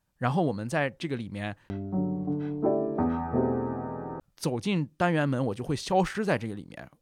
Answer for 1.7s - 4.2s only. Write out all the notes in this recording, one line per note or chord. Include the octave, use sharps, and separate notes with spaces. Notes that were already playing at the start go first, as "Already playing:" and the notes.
Already playing: G2
D3 F#3
D3
A3 E4 G4 D5
E2
B2 A3 C4 G4